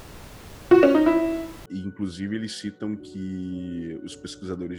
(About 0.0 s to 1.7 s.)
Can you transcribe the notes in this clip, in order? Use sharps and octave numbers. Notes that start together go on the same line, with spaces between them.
F#4
C#4
D#4
E4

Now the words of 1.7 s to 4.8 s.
E inclusive eles citam que os pesquisadores